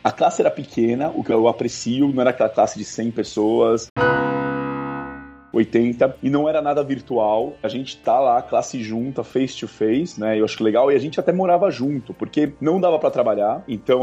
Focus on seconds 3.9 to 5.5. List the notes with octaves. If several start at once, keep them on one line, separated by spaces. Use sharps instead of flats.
C#2 B3 A#5 B5 F#6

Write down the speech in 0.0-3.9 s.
A classe era pequena, o que eu aprecio, não era aquela classe de 100 pessoas,